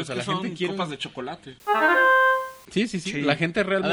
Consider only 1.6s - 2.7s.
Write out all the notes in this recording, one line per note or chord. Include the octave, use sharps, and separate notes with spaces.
G#4
A3
D#4
F4
C5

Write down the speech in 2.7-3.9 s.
Sí, sí, sí, La gente realmente.